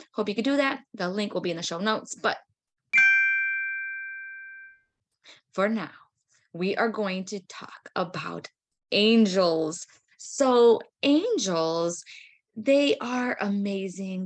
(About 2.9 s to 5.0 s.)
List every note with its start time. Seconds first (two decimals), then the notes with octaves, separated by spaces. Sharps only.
2.93 G6 C7 D7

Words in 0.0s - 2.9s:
Hope you can do that. The link will be in the show notes. But